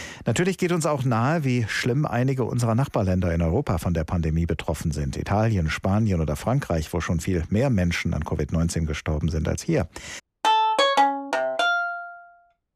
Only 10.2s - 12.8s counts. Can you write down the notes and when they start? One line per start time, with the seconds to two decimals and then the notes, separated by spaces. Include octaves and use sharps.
10.45 A4
10.79 C#5
10.97 C#4
11.33 C3
11.59 F5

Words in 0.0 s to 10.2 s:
Natürlich geht uns auch nahe, wie schlimm einige unserer Nachbarländer in Europa von der Pandemie betroffen sind. Italien, Spanien oder Frankreich, wo schon viel mehr Menschen an Covid-19 gestorben sind als hier.